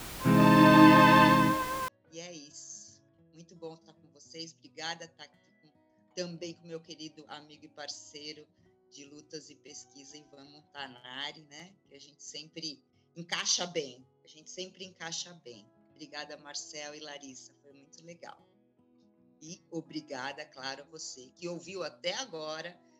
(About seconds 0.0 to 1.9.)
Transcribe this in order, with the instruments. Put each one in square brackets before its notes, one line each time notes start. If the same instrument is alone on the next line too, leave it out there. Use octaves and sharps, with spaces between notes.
[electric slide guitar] C3 E3 G#3 [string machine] D#4 A5 [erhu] C5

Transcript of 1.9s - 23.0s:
E é isso. Muito bom estar com vocês. Obrigada estar aqui com, também com meu querido amigo e parceiro de lutas e pesquisa, Ivan Montanari, né? Que a gente sempre encaixa bem. A gente sempre encaixa bem. Obrigada, Marcel e Larissa, foi muito legal. E obrigada, claro, você que ouviu até agora.